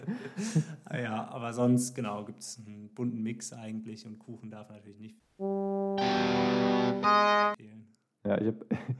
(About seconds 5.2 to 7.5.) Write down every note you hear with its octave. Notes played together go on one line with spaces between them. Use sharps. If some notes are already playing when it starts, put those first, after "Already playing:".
G3
B2 G5
G#3 D#5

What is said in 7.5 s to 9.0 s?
fehlen. Ja, ich habe